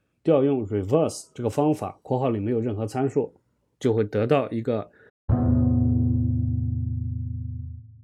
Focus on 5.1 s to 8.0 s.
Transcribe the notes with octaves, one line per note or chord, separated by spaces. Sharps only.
E2 A2 C3 B3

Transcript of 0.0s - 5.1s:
调用 reverse 这个方法，括号里没有任何参数，就会得到一个